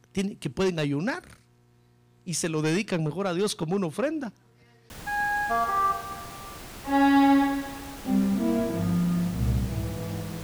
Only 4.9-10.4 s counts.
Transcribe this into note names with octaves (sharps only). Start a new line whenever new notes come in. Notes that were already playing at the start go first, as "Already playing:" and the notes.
G#5
A#3
G4
C#4
G3 C4
A#3 E4
G#1 F3
C2 A#2
G#2 E3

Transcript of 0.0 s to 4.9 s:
tienen, que pueden ayunar y se lo dedican mejor a Dios como una ofrenda.